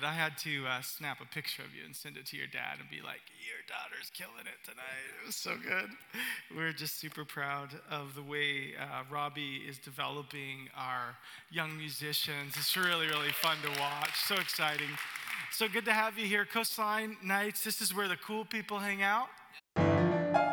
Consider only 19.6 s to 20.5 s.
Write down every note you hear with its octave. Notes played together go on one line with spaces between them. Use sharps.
G1 E2 E4
F3
D4
F5 G#5